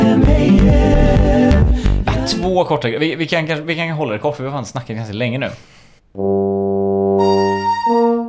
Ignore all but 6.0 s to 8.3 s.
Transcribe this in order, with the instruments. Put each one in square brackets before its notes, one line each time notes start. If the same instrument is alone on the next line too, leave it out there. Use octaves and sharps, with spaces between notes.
[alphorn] G2
[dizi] A#5
[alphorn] A#3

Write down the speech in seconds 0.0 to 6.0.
Två korta vi, vi, kan, kanske- vi kan hålla det kort för vi har fan snackat ganska länge nu.